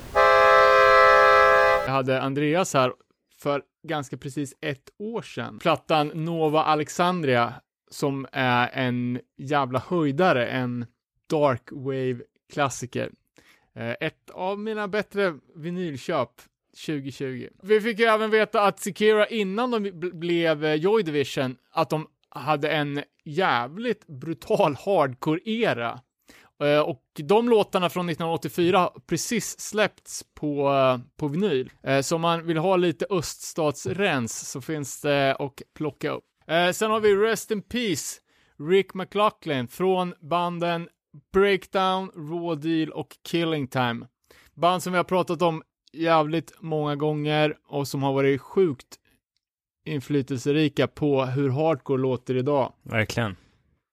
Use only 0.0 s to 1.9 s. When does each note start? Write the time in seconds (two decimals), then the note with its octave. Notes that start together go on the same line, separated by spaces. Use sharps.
0.16 G#4 C5 D5 E5 G#5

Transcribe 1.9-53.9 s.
hade Andreas här för ganska precis ett år sedan. Plattan Nova Alexandria, som är en jävla höjdare, en dark wave-klassiker. Eh, ett av mina bättre vinylköp 2020. Vi fick ju även veta att Sekira innan de blev eh, Joy Division, att de hade en jävligt brutal hardcore-era. Eh, och de låtarna från 1984 har precis släppts på, på vinyl. Så om man vill ha lite öststatsrens så finns det att plocka upp. Sen har vi Rest in Peace, Rick McLaughlin från banden Breakdown, Raw Deal och Killing Time. Band som vi har pratat om jävligt många gånger och som har varit sjukt inflytelserika på hur hardcore låter idag. Verkligen.